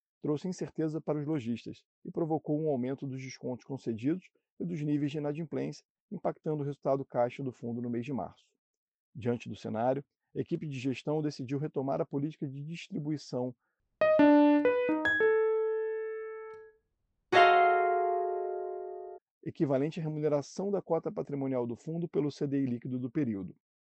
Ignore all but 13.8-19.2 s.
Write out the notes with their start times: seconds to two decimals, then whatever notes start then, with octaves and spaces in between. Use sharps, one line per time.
14.01 D#5
14.19 D4
14.65 B4
14.89 D#4
15.05 G#6
15.20 A4
17.32 F#4 G#4 A4 D#5 F5 C6